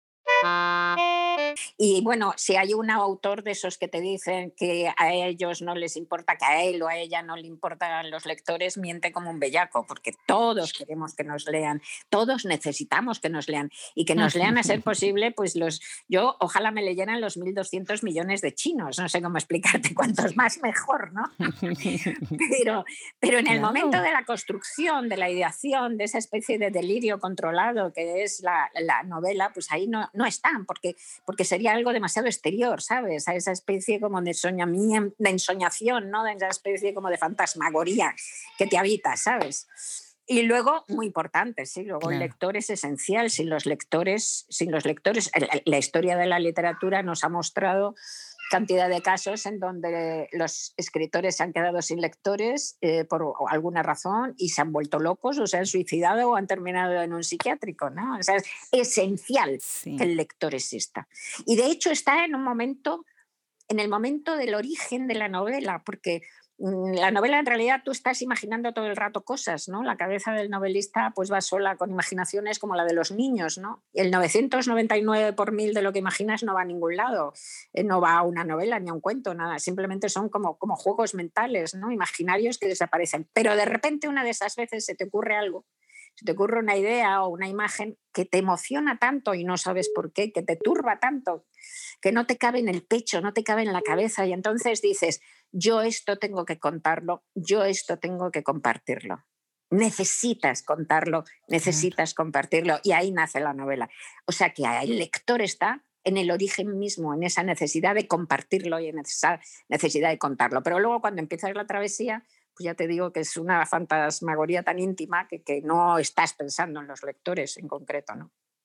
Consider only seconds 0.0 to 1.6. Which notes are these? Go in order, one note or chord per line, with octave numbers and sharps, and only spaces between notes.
B4 D5
F3
F4
D4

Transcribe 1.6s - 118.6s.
Y bueno, si hay un autor de esos que te dicen que a ellos no les importa, que a él o a ella no le importan los lectores, miente como un bellaco, porque todos queremos que nos lean, todos necesitamos que nos lean y que nos lean a ser posible, pues los, yo ojalá me leyeran los 1.200 millones de chinos, no sé cómo explicarte cuántos más mejor, ¿no? Pero, pero en el momento de la construcción, de la ideación, de esa especie de delirio controlado que es la, novela, pues ahí no, no, están, porque, porque sería algo demasiado exterior, ¿sabes? A esa especie como de, de ensoñación, ¿no? De esa especie como de fantasmagoría que te habita, ¿sabes? Y luego, muy importante, sí, luego el lector es esencial. Sin los lectores, sin los lectores, la historia de la literatura nos ha mostrado cantidad de casos en donde los escritores se han quedado sin lectores eh, por alguna razón y se han vuelto locos o se han suicidado o han terminado en un psiquiátrico. ¿no? O sea, es esencial que el lector exista. Y de hecho está en un momento, en el momento del origen de la novela, porque Mm, la novela en realidad tú estás imaginando todo el rato cosas, ¿no? La cabeza del novelista pues va sola con imaginaciones como la de los niños, ¿no? El 999 por mil de lo que imaginas no va a ningún lado, eh, no va a una novela ni a un cuento, nada, simplemente son como, como juegos mentales, ¿no? Imaginarios que desaparecen. Pero de repente una de esas veces se te ocurre algo, se te ocurre una idea o una imagen que te emociona tanto y no sabes por qué, que te turba tanto, que no te cabe en el pecho, no te cabe en la cabeza y entonces dices, yo esto tengo que contarlo, yo esto tengo que compartirlo. Necesitas contarlo, necesitas compartirlo y ahí nace la novela. O sea que el lector está en el origen mismo, en esa necesidad de compartirlo y en esa necesidad de contarlo. Pero luego cuando empiezas la travesía, pues ya te digo que es una fantasmagoría tan íntima que, que no estás pensando en los lectores en concreto, ¿no?